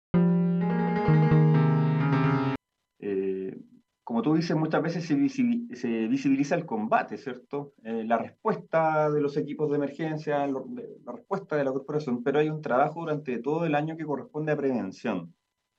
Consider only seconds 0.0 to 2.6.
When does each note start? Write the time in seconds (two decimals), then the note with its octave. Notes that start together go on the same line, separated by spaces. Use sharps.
0.14 F3 G3
0.61 G#3
0.70 A#3
0.79 G#3
0.87 A#3
0.96 G#3
1.05 D#3 A#3
1.14 G#3
1.22 A#3
1.31 D#3 G#3
1.54 C3
2.00 C#3
2.12 C3
2.24 C#3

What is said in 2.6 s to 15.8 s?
Eh, como tú dices, muchas veces se, visibiliza el combate, ¿cierto? Eh, la respuesta de los equipos de emergencia, la respuesta de la corporación, pero hay un trabajo durante todo el año que corresponde a prevención.